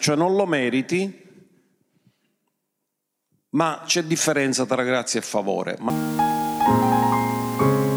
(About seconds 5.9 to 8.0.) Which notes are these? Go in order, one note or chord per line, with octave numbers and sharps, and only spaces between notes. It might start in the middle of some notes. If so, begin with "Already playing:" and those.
Already playing: D#3 A#3 G5
G#5
G#5
A#2 G#3 C4 A#5
G5
G#5
A#5
C6
C#3 G#3 C4 C#6